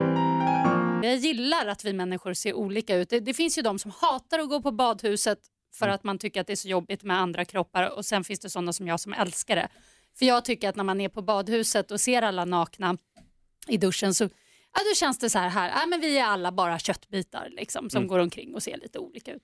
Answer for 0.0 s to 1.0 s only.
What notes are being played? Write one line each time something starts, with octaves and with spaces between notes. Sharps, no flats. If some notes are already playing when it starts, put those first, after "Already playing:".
Already playing: E3 G3 C4
A#5
G5
G#5
G5
F3 A#3 D4 C#6